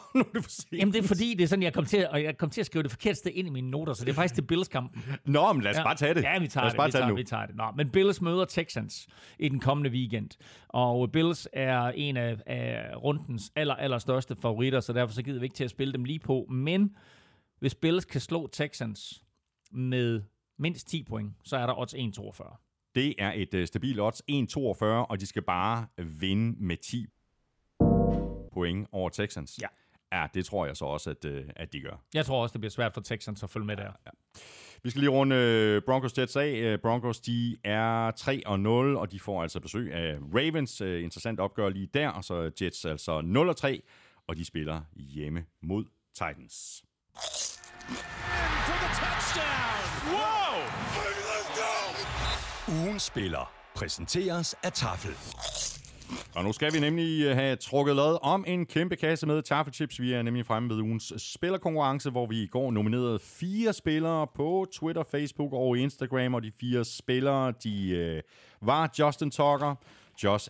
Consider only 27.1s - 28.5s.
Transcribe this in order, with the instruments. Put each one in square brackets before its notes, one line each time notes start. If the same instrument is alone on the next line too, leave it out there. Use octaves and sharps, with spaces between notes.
[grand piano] G1 G2 E3 G3 A#3